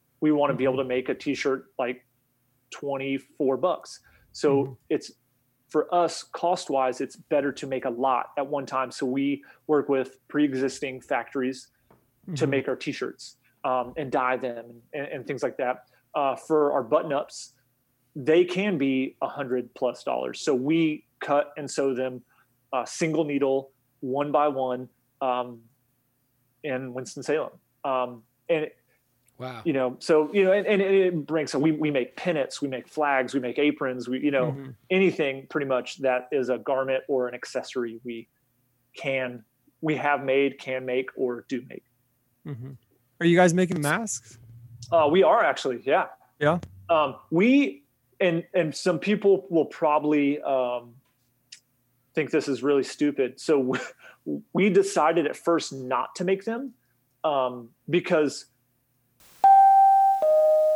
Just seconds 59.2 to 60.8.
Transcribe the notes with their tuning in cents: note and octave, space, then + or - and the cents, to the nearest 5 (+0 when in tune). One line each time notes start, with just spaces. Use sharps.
G5 -5
D#5 -10